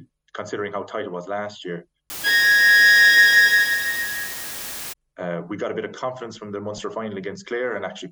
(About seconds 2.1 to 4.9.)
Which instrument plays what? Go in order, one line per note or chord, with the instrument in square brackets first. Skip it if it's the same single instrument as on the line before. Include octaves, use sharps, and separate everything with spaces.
[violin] G#6 A#6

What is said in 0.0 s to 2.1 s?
considering how tight it was last year,